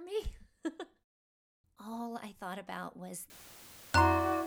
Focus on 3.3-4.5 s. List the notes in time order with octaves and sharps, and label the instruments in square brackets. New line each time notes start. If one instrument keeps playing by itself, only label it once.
[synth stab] F2 C6 [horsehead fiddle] E4 F#4 [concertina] D5 [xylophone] A#5 F#6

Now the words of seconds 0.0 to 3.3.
me? all I thought about was,